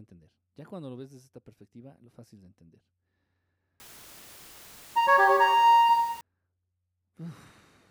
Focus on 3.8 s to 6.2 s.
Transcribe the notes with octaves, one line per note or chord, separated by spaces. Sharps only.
A#5
C#5
G4
C#5
A#5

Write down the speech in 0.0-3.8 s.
entender. Ya cuando lo ves desde esta perspectiva, lo fácil de entender.